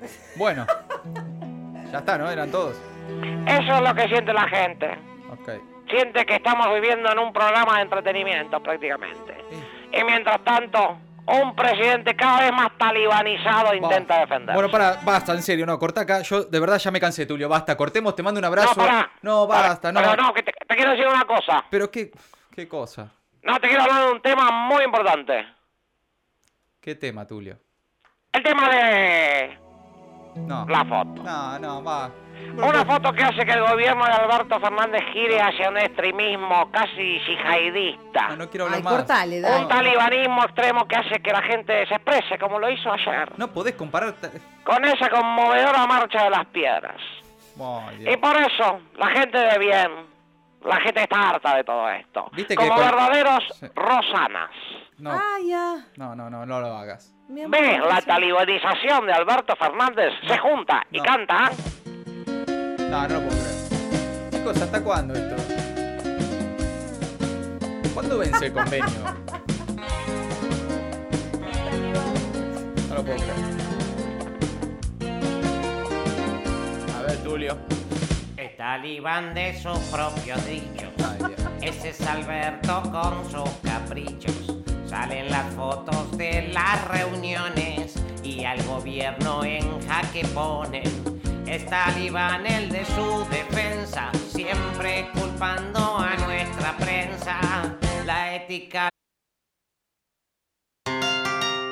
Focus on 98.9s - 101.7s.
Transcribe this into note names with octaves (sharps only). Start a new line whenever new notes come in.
C3
F5
G4
A#5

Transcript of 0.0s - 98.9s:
bueno. Ya está, ¿no? Eran todos. Eso es lo que siente la gente. Ok. Siente que estamos viviendo en un programa de entretenimiento prácticamente. Sí. Y mientras tanto, un presidente cada vez más talibanizado intenta defender. Bueno, para, basta, en serio, no, corta acá. Yo de verdad ya me cansé, Tulio. Basta, cortemos, te mando un abrazo. No, pará. No, basta, no. Pero no, que te, te quiero decir una cosa. Pero qué, qué cosa. No, te quiero hablar de un tema muy importante. ¿Qué tema, Tulio? El tema de No. la foto. No, no, va. Una foto que hace que el gobierno de Alberto Fernández gire hacia un extremismo casi yihadista. No, no quiero hablar Ay, más. cortale, Un talibanismo extremo que hace que la gente se exprese como lo hizo ayer. No podés comparar. Con esa conmovedora marcha de las piedras. Y por eso, la gente de bien, la gente está harta de todo esto. Viste como verdaderos Sí. rosanas. No, Ah, ya. no, no, no, no lo hagas. Ve, la talibanización de Alberto Fernández se junta y No. canta. No, no lo puedo creer. Chicos, ¿hasta cuándo esto? ¿Cuándo vence el convenio? No lo puedo creer. A ver, Tulio. El talibán de sus propios dichos. Ese es Alberto con sus caprichos. Salen las fotos de las reuniones y al gobierno en jaque ponen. Es talibán el de su defensa, siempre culpando a nuestra prensa. La ética,